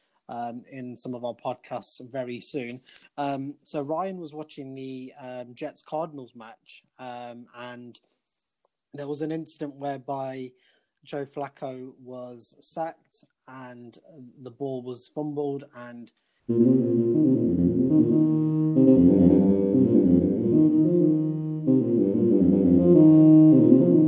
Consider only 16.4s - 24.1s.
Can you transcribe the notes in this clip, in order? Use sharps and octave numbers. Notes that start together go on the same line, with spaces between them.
A#2
A#2
C3
A#2
A#2
D#3
C3
A#2
F2
F2
A#2
C3
D#3
A#2
D#3
C3
C3
F2
G2
F2
G2
G2
C3
A#2
G2
F2
G2
A#2
D#3
D#3
F3
D#3
C3
A#2
G2
A#2
G2
F2
G2
F2
F3
D#3
C3
A#2
C3
F3
D#3